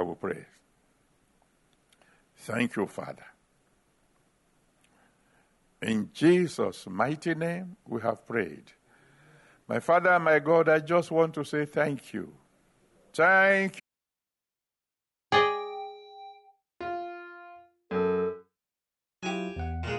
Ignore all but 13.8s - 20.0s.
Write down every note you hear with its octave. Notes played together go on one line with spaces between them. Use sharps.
G#4 D5 D#5 G5
F4
F#2 A4
F#3 E4 F4 G4 G#5
E2 F#5
A#2 G#3 F5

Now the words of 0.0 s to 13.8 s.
will pray. Thank you, Father. In Jesus' mighty name, we have prayed. My Father, my God, I just want to say thank you. Thank